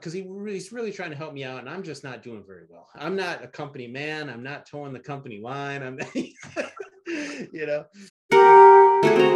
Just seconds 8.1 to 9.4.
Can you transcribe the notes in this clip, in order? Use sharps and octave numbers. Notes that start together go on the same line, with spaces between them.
G4 A#4 F#5
A3 F#4 G#4
C4 F#4 A#5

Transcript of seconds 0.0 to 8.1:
because he really, he's really trying to help me out and i'm just not doing very well. I'm not a company man. I'm not toeing the company line. I'm you know